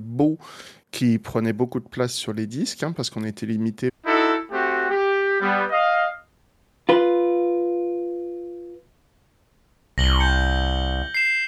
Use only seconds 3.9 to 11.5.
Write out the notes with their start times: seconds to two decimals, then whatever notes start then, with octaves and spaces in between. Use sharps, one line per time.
4.06 D#4 E4 F#4 A4
4.52 A3 C4 F#4 G4
4.90 G4
5.41 G3 B3
5.71 D#5 F5
6.89 F4 B4
9.98 C2 A#6 F#7 G7
10.20 G6 C#7
11.14 C7 E7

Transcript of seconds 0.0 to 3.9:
beaux qui prenaient beaucoup de place sur les disques, hein, parce qu'on était limité